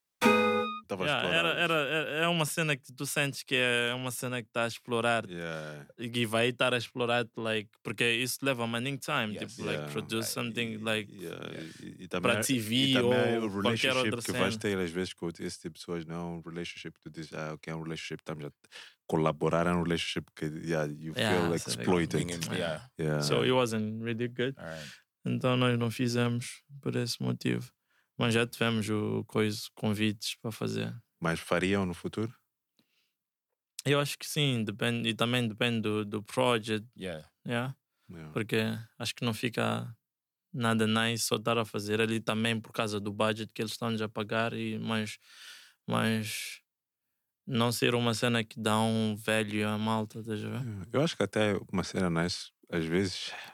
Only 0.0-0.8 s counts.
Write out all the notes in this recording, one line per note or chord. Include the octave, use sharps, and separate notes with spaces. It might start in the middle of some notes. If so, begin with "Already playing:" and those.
G#2 A3 G#4 B4 A#5 D#6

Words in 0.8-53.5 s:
Estava Yeah, explorar. era, era, era- é uma cena que tu sentes que é uma cena que está a explorar Yeah. e vai estar a explorar like porque isso leva manning time Yes. tipo like produce something like e, e também, para TV e também ou o qualquer outra que vais cena. ter às vezes com esse tipo de pessoas não é um relationship que tu dizes ah ok é um relationship estamos a colaborar é um relationship que yeah, you feel so like exploited yeah. yeah. so it wasn't really good All right. Então nós não fizemos por esse motivo mas já tivemos o coisa convites para fazer mas fariam no futuro eu acho que sim depende e também depende do, do project Yeah. yeah? Yeah. porque acho que não fica nada nice só estar a fazer ali também por causa do budget que eles estão a pagar e mas mas não ser uma cena que dá um velho à malta, estás a ver? Eu acho que até uma cena nice, às vezes,